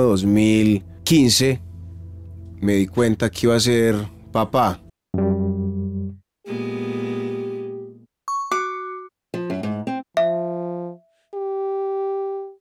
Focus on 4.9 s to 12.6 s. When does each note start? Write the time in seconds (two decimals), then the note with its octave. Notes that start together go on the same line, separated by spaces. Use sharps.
5.14 F#2 G3
6.46 A#2 G#3 B3 G4
8.28 C#6
8.51 F#4 D6
9.34 F3
9.50 F#2
9.63 G#2
9.87 C4
10.17 F3 E5
11.34 G4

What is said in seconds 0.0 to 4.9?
2015 me di cuenta que iba a ser papá